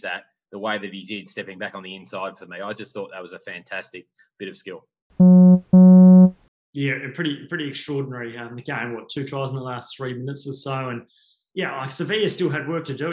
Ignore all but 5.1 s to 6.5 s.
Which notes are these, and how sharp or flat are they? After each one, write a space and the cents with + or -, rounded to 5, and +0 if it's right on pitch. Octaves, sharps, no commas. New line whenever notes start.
F#3 -30
F#3 -10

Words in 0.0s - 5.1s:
that the way that he did, stepping back on the inside for me. I just thought that was a fantastic bit of skill.